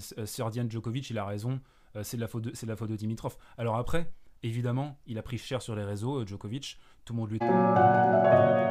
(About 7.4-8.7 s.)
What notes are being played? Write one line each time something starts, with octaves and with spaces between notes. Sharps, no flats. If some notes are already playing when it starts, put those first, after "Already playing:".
Already playing: A#2 G#5
F#3
A#2 F#5
F#5
F#3
E5
C#5
A#2 D#5